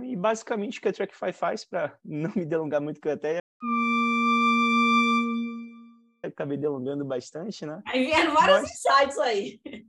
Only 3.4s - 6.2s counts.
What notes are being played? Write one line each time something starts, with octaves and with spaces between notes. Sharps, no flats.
A#3 D6